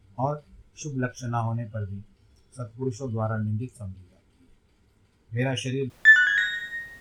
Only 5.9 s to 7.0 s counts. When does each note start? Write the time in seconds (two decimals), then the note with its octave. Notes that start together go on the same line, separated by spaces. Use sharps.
6.05 A6
6.16 F#6
6.27 G#6
6.38 A#6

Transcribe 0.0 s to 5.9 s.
और शुभ लक्षणा होने पर भी सत्पुरुषों द्वारा निंदित समझी जाती है। मेरा शरीर